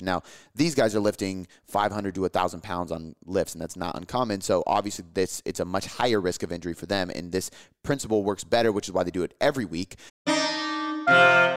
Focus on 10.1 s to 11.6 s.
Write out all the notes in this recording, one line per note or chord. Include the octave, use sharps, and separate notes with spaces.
D4 D#4
C3 F3 F5